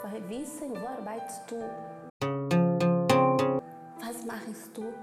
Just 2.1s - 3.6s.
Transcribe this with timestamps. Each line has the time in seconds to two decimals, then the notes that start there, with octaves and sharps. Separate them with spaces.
2.21 C#3
2.51 F3
2.80 F3
3.09 C#3 C4
3.39 C#3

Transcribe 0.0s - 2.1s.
wissen, wo arbeitest du,